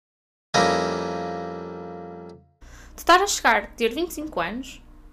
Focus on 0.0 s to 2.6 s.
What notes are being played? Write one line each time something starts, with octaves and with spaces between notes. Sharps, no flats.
F2 G3 A#3 C#4 E4 D#5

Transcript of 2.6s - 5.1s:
De estar a chegar, ter 25 anos,